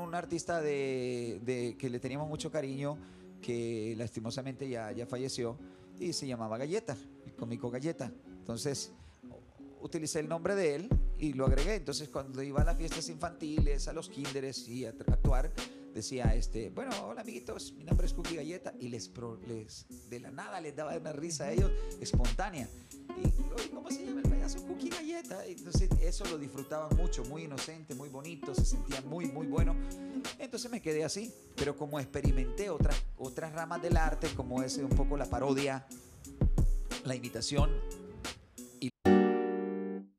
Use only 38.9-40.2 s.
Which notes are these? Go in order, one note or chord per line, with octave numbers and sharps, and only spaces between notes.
G3 A#3 D4 F#4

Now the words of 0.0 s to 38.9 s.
un artista de, de- que le teníamos mucho cariño, que lastimosamente ya, ya falleció, y se llamaba Galleta, el cómico Galleta. Entonces, utilicé el nombre de él y lo agregué. Entonces, cuando iba a las fiestas infantiles, a los kinderes y a actuar, decía, este, bueno, hola amiguitos, mi nombre es Cookie Galleta. Y les, les de la nada les daba una risa a ellos, espontánea. Y, ¿cómo se llama el payaso Cookie Galleta? Entonces, eso lo disfrutaban mucho, muy inocente, muy bonito, se sentía muy, muy bueno. Entonces me quedé así. Pero como experimenté otras, otras ramas del arte, como es un poco la parodia, la imitación, y